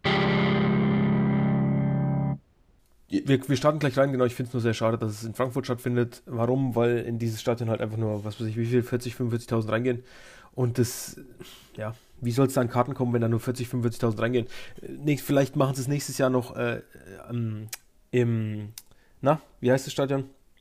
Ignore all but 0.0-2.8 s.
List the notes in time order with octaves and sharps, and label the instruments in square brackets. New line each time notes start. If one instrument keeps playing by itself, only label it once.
[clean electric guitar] C#2 F3 G3 G#3 G4